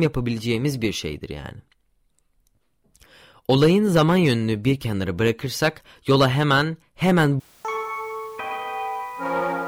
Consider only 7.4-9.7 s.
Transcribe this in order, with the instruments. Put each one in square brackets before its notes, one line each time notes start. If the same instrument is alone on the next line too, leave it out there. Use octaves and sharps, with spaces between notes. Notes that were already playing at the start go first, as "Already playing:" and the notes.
[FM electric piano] A4 C#6
[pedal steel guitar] B4 D#5 G5
[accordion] F3 C#4 A#4